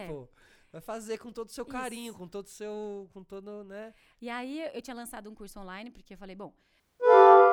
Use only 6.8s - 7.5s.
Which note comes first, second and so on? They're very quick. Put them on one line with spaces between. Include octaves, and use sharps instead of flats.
B4 A4 F5 G4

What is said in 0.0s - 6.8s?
tipo, vai fazer com todo o seu Isso. carinho, com todo o seu, com todo, né? E aí eu tinha lançado um curso online, porque eu falei, bom,